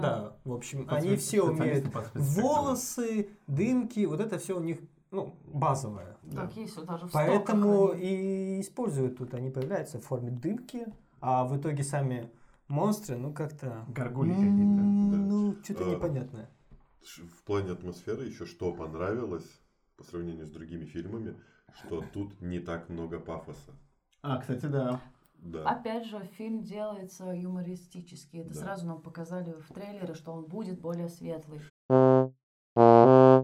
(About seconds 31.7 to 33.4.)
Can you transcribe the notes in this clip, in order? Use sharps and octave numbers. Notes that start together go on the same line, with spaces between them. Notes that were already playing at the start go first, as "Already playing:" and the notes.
C3
A#2
C3